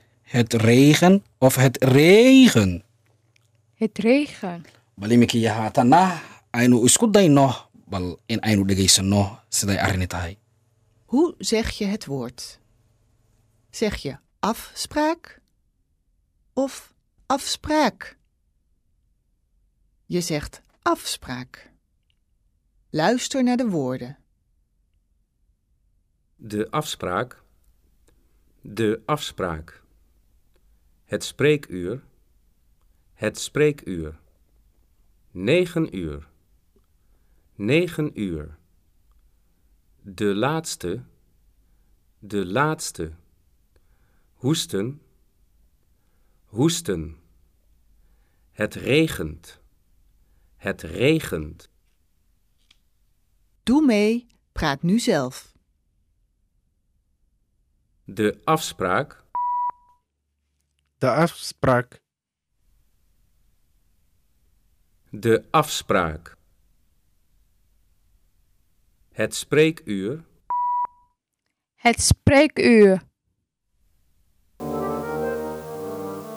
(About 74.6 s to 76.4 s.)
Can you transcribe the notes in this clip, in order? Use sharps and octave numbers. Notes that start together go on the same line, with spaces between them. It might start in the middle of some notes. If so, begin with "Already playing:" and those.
Already playing: D#2 D3
A4
G4
A4
D#2 D#3 A#4
C5
D#4
G2 D#3 A#3
A3
G3
A3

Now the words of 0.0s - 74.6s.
het regen of het regen Het regen. bal iminkii haatanna aynu isku dayno bal in aynu dhegaysanno siday arrini tahay Hoe zeg je het woord? Zeg je afspraak of afspraak? Je zegt afspraak. Luister naar de woorden. De afspraak. De afspraak. Het spreekuur. Het spreekuur. Negen uur. Negen uur. De laatste. De laatste. Hoesten. Hoesten. Het regent. Het regent. Doe mee, praat nu zelf. De afspraak. De afspraak. De afspraak. Het spreekuur. Het spreekuur.